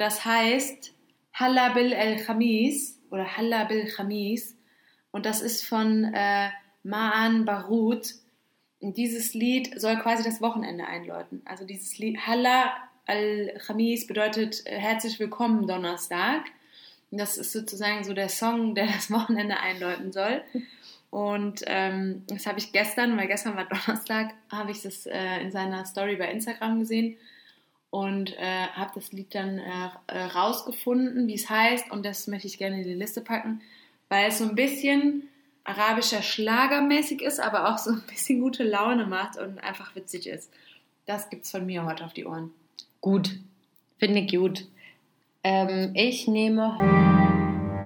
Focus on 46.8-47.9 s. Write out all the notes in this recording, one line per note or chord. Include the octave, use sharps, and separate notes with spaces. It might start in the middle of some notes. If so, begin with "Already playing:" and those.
Already playing: F2 D#3 G3 G#3 G4
G2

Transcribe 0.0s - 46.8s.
das heißt Halla bil el Khamis oder Halla bil Khamis. Und das ist von äh, Ma'an Barut. Und dieses Lied soll quasi das Wochenende einläuten. Also dieses Lied Halla al-Khamis bedeutet äh, herzlich willkommen Donnerstag. Und das ist sozusagen so der Song, der das Wochenende einläuten soll. Und ähm, das habe ich gestern, weil gestern war Donnerstag, habe ich das äh, in seiner Story bei Instagram gesehen und äh, habe das Lied dann äh, äh, rausgefunden, wie es heißt. Und das möchte ich gerne in die Liste packen, weil es so ein bisschen arabischer Schlagermäßig ist, aber auch so ein bisschen gute Laune macht und einfach witzig ist. Das gibt's von mir heute auf die Ohren. Gut. Finde ich gut. Ähm, ich nehme